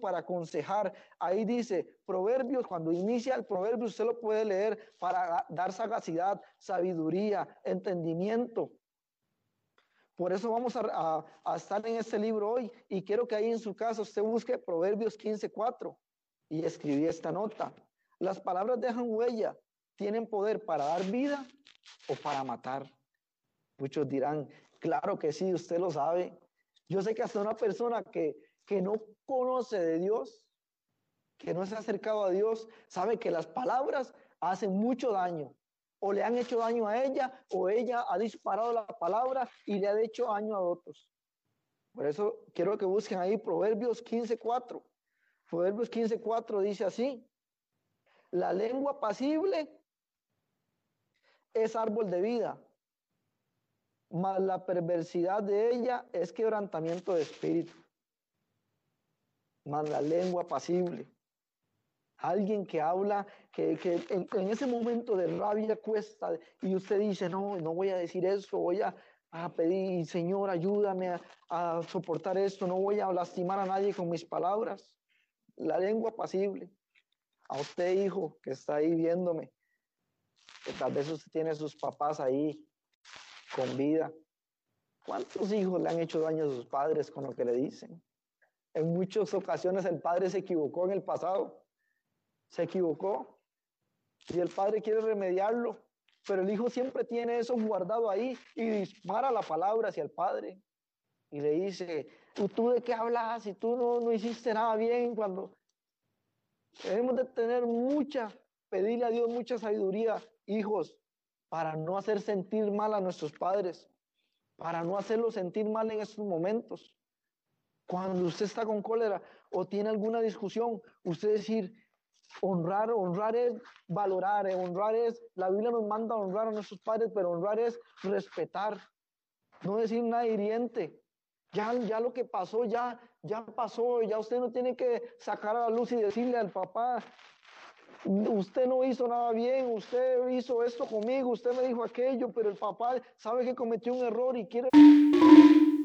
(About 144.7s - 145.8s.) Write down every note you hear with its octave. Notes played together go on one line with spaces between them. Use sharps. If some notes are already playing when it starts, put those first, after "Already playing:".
D4
F4
D#4
D4
D#4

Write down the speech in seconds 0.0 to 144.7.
para aconsejar. Ahí dice, Proverbios, cuando inicia el Proverbio, usted lo puede leer para dar sagacidad, sabiduría, entendimiento. Por eso vamos a, estar en este libro hoy y quiero que ahí en su casa usted busque Proverbios 15.4 y escribí esta nota. Las palabras dejan huella, tienen poder para dar vida o para matar. Muchos dirán, claro que sí, usted lo sabe. Yo sé que hasta una persona que, que no conoce de Dios, que no se ha acercado a Dios, sabe que las palabras hacen mucho daño. O le han hecho daño a ella, o ella ha disparado la palabra y le ha hecho daño a otros. Por eso quiero que busquen ahí Proverbios 15.4. Proverbios 15.4 dice así, la lengua pasible es árbol de vida, mas la perversidad de ella es quebrantamiento de espíritu, más la lengua pasible. Alguien que habla, que, en, ese momento de rabia cuesta y usted dice, no, no voy a decir eso, voy a, pedir, Señor, ayúdame a, a soportar esto, no voy a lastimar a nadie con mis palabras. La lengua pasible. A usted, hijo, que está ahí viéndome, que tal vez usted tiene sus papás ahí con vida. ¿Cuántos hijos le han hecho daño a sus padres con lo que le dicen? En muchas ocasiones el padre se equivocó en el pasado. Se equivocó. Y el padre quiere remediarlo. Pero el hijo siempre tiene eso guardado ahí y dispara la palabra hacia el padre. Y le dice, ¿tú, de qué hablas? Si tú no, no hiciste nada bien cuando... Debemos de tener mucha, pedirle a Dios mucha sabiduría, hijos, para no hacer sentir mal a nuestros padres, para no hacerlos sentir mal en estos momentos. Cuando usted está con cólera o tiene alguna discusión, usted decir, honrar, honrar es valorar, eh, honrar es, la Biblia nos manda honrar a nuestros padres, pero honrar es respetar, no decir nada hiriente. Ya, ya lo que pasó, ya, ya pasó, ya usted no tiene que sacar a la luz y decirle al papá, usted no hizo nada bien, usted hizo esto conmigo, usted me dijo aquello, pero el papá sabe que cometió un error y quiere